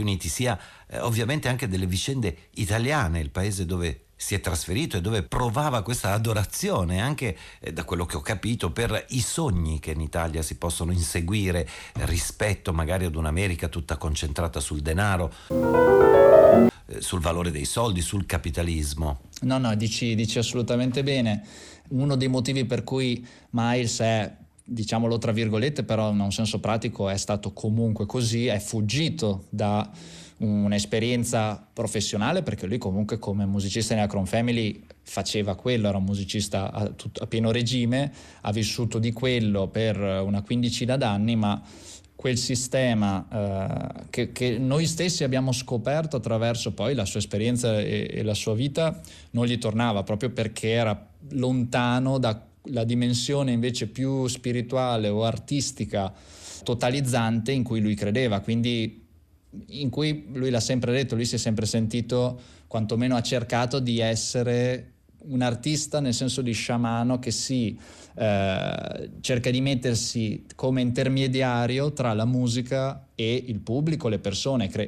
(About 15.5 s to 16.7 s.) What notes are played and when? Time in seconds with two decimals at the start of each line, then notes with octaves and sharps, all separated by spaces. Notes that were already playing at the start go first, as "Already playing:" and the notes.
Already playing: E2 C3 E3 C5
15.63 A#4
15.74 B4
15.87 G4
16.01 A4
16.14 C#5
16.25 D5
16.32 D#5
16.43 D#5
16.52 A#2 F#3 E5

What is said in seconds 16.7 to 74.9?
eh, sul valore dei soldi, sul capitalismo. No, no, dici, dici assolutamente bene. Uno dei motivi per cui Miles è diciamolo tra virgolette, però in un senso pratico è stato comunque così, è fuggito da un'esperienza professionale perché lui comunque come musicista in Acron Family faceva quello, era un musicista a, a, pieno regime, ha vissuto di quello per una quindicina d'anni, ma quel sistema eh, che, che, noi stessi abbiamo scoperto attraverso poi la sua esperienza e, e la sua vita non gli tornava proprio perché era lontano dalla dimensione invece più spirituale o artistica totalizzante in cui lui credeva. Quindi in cui lui l'ha sempre detto, lui si è sempre sentito, quantomeno ha cercato di essere un artista nel senso di sciamano che si eh, cerca di mettersi come intermediario tra la musica e il pubblico, le persone cre-